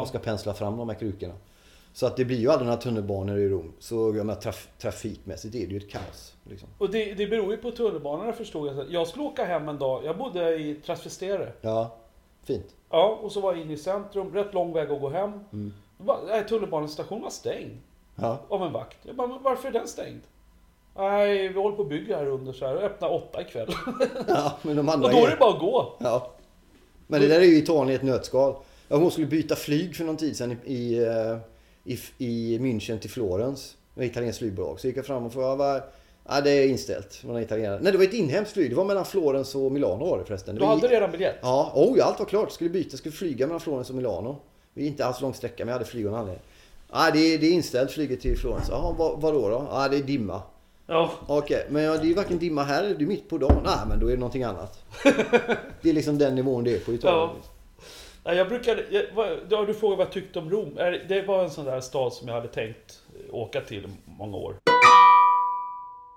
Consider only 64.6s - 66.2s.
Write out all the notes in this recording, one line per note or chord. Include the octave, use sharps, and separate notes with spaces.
B4
B5 D6 D#6 A#6 B6 D7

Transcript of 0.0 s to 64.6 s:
Och ska pensla fram de här krukorna. Så att det blir ju aldrig några tunnelbanor i Rom. Så jag menar, traf, trafikmässigt är det ju ett kaos. Liksom. Och det, det beror ju på tunnelbanorna förstod jag. Jag skulle åka hem en dag. Jag bodde i Trastevere. Ja, fint. Ja, och så var jag inne i centrum. Rätt lång väg att gå hem. Mm. Tunnelbanestationen var stängd. Ja. Av en vakt. Jag bara, varför är den stängd? Nej, vi håller på att bygga här under så här. Och öppnar åtta ikväll. ja, men de andra Och då är det bara att gå. Ja. Men det där är ju Italien i ett nötskal. Jag hon skulle byta flyg för någon tid sedan i, i, eh, i, i München till Florens. Med italienskt flygbolag. Så gick jag fram och frågade. Ja, det är inställt. italienare. Nej, det var ett inhemskt flyg. Det var mellan Florens och Milano var det förresten. Du hade redan biljett? Ja, oh, ja, allt var klart. Skulle byta, skulle flyga mellan Florens och Milano. Det är inte alls lång sträcka, men jag hade flyg anledning. Ja, det, är- det är inställt flyget till Florens. Ja, vad, vadå då? Ja, det är dimma. Ja. Okej, men ja, det är ju varken dimma här eller det är mitt på dagen. Nej, men då är det någonting annat. det är liksom den nivån det är på Italien. Ja. Nej, jag brukade... Jag, ja, du frågade vad jag tyckte om Rom. Det var en sån där stad som jag hade tänkt åka till många år.